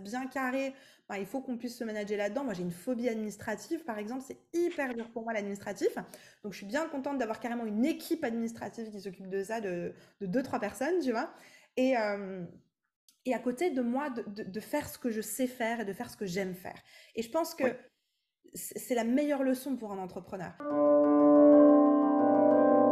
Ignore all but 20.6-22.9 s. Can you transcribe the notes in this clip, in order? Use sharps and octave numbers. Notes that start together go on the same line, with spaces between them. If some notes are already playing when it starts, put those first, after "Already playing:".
Already playing: D4
D3
D4
D3
D3
A3
C4
C4
C4
G3
B2
G3
C4
B2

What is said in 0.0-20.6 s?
bien carrée, ben, il faut qu'on puisse se manager là-dedans. Moi, j'ai une phobie administrative, par exemple, c'est hyper dur pour moi l'administratif. Donc, je suis bien contente d'avoir carrément une équipe administrative qui s'occupe de ça, de, de deux, trois personnes, tu vois. Et, euh, et à côté de moi de, de, faire ce que je sais faire et de faire ce que j'aime faire. Et je pense que c'est la meilleure leçon pour un entrepreneur.